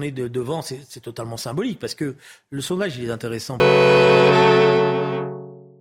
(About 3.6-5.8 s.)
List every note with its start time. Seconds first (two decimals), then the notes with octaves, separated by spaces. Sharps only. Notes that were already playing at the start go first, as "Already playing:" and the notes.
Already playing: C#3 F#3 A3 B4
4.33 A4